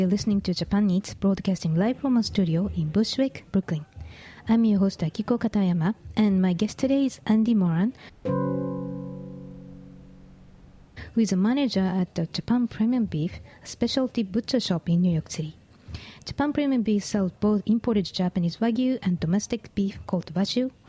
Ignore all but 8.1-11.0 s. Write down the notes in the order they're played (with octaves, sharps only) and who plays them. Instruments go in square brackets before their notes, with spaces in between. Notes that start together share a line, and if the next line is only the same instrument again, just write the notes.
[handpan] C#3 F#3 C#4 B4 C5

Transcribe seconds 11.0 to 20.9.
who is a manager at the Japan Premium Beef, a specialty butcher shop in New York City. Japan Premium Beef sells both imported Japanese Wagyu and domestic beef called Wagyu,